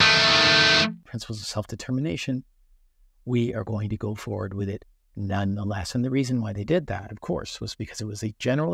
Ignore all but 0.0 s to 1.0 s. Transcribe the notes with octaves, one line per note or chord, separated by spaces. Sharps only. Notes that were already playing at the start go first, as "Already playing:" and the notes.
D#3 A3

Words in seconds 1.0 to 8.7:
principles of self determination, we are going to go forward with it nonetheless. And the reason why they did that, of course, was because it was a General